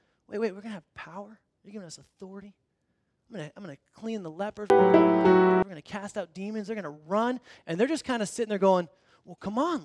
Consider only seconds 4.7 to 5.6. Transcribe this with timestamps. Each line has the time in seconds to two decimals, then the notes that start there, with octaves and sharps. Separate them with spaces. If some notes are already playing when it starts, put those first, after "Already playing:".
Already playing: A2 G4 B4 F#5
4.79 F#3
4.94 E4
5.24 F#3 F#4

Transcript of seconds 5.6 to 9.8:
We're going to cast out demons. They're going to run. And they're just kind of sitting there going, well, come on.